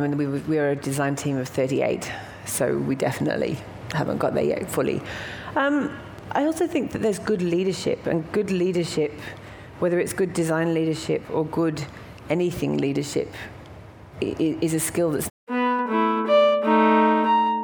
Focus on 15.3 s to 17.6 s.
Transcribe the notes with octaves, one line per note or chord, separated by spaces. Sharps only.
B3 B4
A3 E4
D5
A3 D#4
A#5